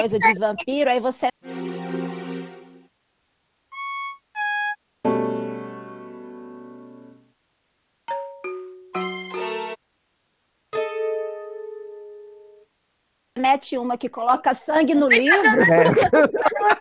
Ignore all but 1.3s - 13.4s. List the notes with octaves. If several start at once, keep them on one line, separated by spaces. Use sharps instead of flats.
F3 C4 F#4 G4 A#4
C#6
G#5
B2 G3 A3 C#4 A4
C#5 A#5
F#4
F#3 F#4 F#5 C6 C7
A3 F#4 A4 A#4
G#4 A4 D#5